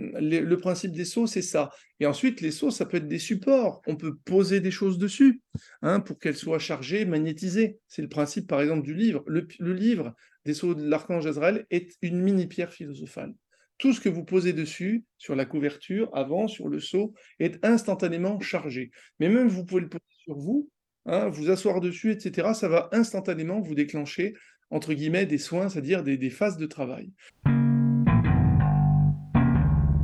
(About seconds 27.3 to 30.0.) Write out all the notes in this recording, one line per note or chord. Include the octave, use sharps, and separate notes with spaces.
C#3 A#3
A#1 A2 E3 A#3
G1 F2 B2 D#3
G1
E1 C3 A#3 C#4
F1 C#2 D#3